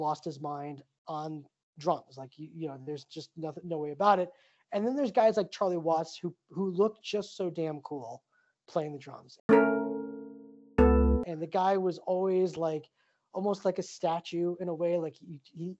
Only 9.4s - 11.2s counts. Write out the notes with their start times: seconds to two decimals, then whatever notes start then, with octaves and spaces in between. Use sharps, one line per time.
9.49 A3 C#4 A#4
10.78 C#2 B3 A4